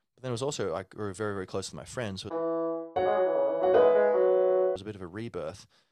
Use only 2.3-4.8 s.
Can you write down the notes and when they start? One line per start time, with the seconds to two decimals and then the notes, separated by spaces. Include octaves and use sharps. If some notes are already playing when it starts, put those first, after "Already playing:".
Already playing: E3
2.96 F#3 C#5 F#5
3.06 G#3
3.15 F#3
3.25 E3
3.35 C#3
3.48 E3
3.61 F#3 F#5
3.74 G#3 B4 E5
3.94 G#3
4.14 F#3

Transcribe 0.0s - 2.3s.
but then it was also I grew very very close to my friend, so it